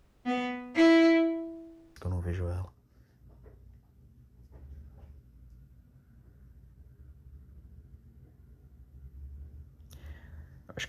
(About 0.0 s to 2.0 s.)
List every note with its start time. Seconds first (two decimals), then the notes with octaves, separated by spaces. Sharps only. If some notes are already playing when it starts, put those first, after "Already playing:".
0.26 B3
0.75 E4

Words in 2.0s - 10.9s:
que eu não vejo ela. Acho